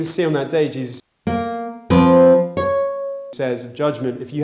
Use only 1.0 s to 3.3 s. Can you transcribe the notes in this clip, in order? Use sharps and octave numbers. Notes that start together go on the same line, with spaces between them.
A#3
F3 C4 B4
C#5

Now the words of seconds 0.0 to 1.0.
to see on that day, Jesus